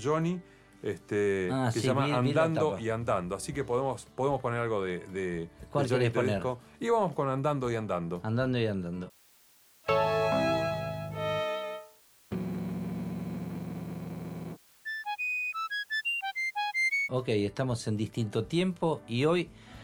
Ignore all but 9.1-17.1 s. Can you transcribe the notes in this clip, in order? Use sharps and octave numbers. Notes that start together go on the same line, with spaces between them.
G#1 E2 A4 C#5 E5 G#5 A5
C2
A4 D#5
E2 A#2 F#3
A6
G#5
D#7
E6
G#6
A6
F7
G5
C7
G#5
C7
C#7